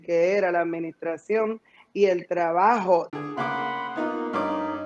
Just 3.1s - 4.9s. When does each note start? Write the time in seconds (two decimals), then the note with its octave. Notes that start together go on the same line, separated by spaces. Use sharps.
3.13 D3 G#4
3.37 C#3 A#3 F#5 B5 C6 D6
3.96 A#3 B3 D#4 F4
4.33 G2 C#4 D#4 D6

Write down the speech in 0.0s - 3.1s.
que era la administración y el trabajo